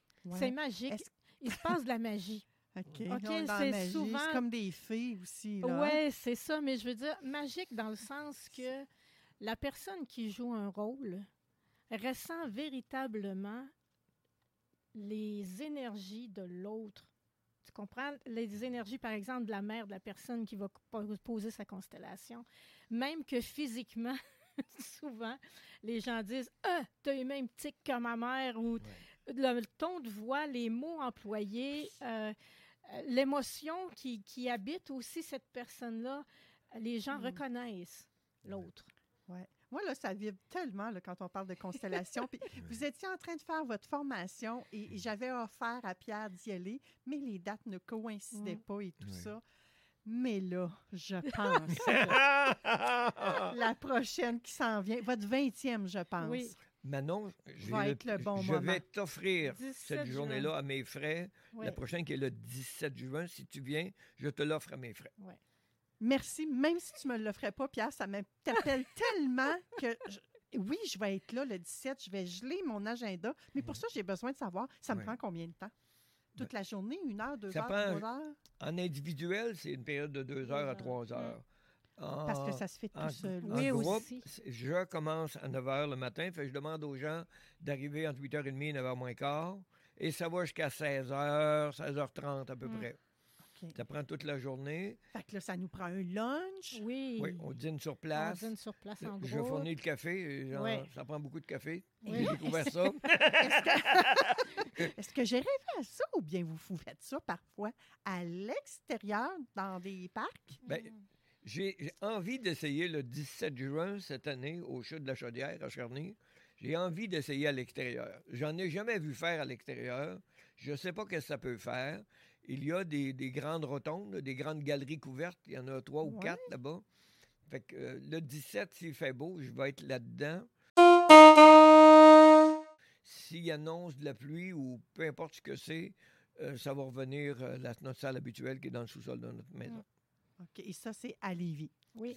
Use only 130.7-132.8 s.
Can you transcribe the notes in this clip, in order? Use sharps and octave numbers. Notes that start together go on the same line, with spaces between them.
F4
D#4
D#4